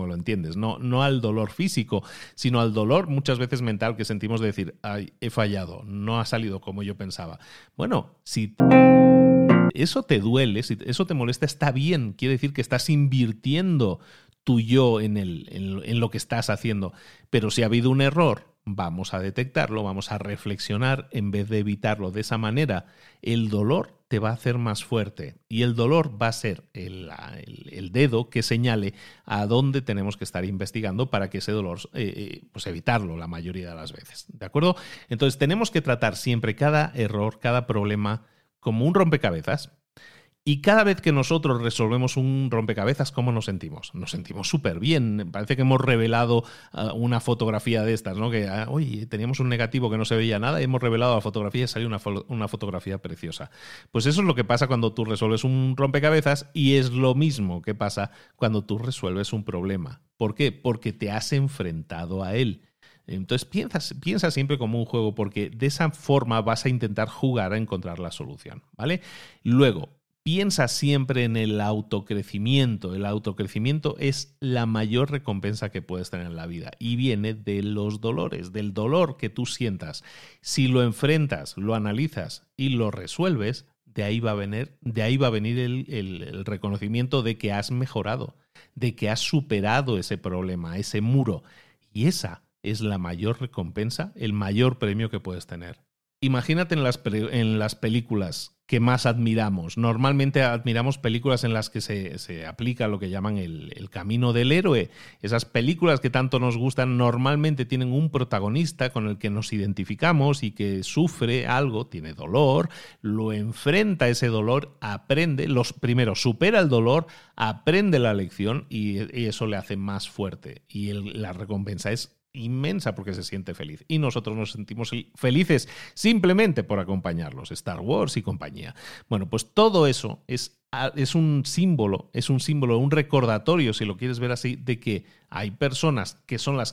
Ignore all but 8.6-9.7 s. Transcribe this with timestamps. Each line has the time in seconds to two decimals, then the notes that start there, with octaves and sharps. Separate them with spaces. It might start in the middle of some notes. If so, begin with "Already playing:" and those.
Already playing: F2 C3 D#3 A#3
8.71 C4
9.49 A#2 F3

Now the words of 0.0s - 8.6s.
que lo entiendes, no, no al dolor físico, sino al dolor muchas veces mental que sentimos de decir, he fallado, no ha salido como yo pensaba. Bueno, si